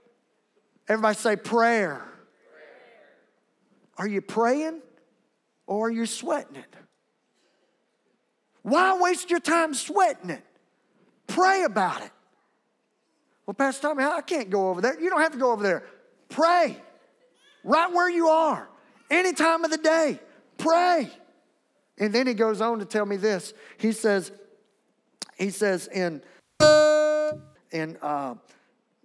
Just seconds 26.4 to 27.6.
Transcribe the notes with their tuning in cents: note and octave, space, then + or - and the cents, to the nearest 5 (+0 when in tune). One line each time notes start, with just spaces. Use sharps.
D#4 -40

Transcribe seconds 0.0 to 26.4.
Everybody say prayer. prayer. Are you praying or are you sweating it? Why waste your time sweating it? Pray about it. Well, Pastor Tommy, I can't go over there. You don't have to go over there. Pray. right where you are, any time of the day. Pray. And then he goes on to tell me this. He says, he says in,